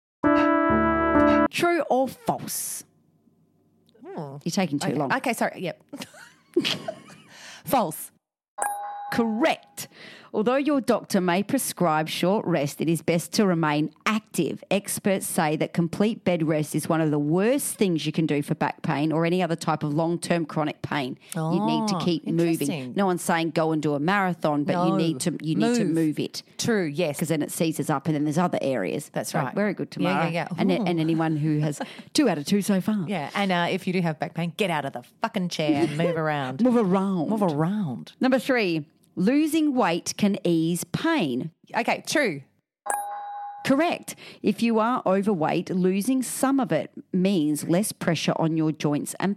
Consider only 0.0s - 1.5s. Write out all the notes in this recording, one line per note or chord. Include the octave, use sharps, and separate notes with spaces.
D4 E4
D2
D4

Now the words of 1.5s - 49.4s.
True or false? You're taking too okay. long. Okay, sorry. Yep. false. Correct. Although your doctor may prescribe short rest, it is best to remain active. Experts say that complete bed rest is one of the worst things you can do for back pain or any other type of long term chronic pain. you need to Oh, keep moving. No one's saying go and do a marathon, but you need to you need to Move. move it. True, yes. Because then it seizes up, and then there's other areas. That's So, right. Very good, Yeah, Tamara. yeah, yeah. And, and anyone who has two out of two so far. Yeah, and uh, if you do have back pain, get out of the fucking chair and move around. Move around. Move around. Number three, losing weight can ease pain. Okay, true. Correct. If you are overweight, losing some of it means less pressure on your joints and